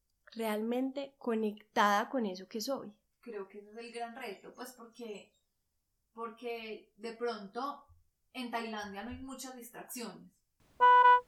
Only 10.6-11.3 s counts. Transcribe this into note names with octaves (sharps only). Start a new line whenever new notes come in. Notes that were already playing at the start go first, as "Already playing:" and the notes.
B4
B4